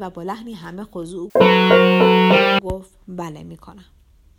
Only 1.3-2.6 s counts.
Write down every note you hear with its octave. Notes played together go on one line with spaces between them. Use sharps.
C5
F#3 A4 B4
A#4 C5
A4 B4
G3 A#4 C5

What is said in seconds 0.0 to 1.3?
و با لحنی همه خضوع